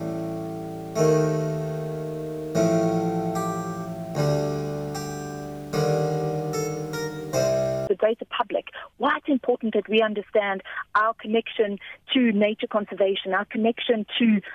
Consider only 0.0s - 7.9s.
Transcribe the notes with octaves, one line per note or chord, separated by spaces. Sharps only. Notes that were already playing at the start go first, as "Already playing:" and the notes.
Already playing: A1 A2 G3
D#2 D#3 A3
A1 A2 F3 A3
G4
D2 D3 G3
G4
D#2 D3 G3
A4
A#4
C2 C3 G3 C5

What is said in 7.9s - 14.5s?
the greater public why it's important that we understand our connection to nature conservation, our connection to